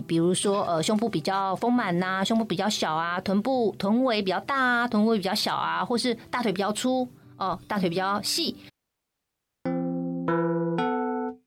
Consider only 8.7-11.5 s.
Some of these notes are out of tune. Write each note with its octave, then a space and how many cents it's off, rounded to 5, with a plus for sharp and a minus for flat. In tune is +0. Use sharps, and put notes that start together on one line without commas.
F3 -35 C4 +0
E3 +45 B4 -15
B3 +30 A4 +0 F#5 +0